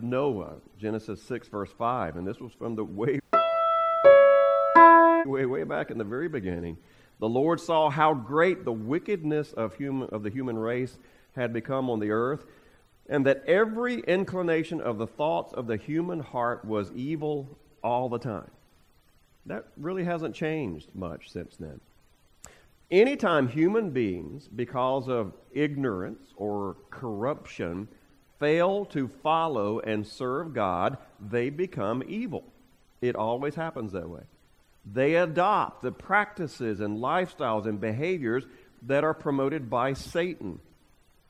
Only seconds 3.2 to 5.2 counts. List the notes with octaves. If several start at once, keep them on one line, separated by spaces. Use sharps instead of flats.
E5
C#5
E4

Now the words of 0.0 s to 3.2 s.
Noah, Genesis 6, verse 5. And this was from the way,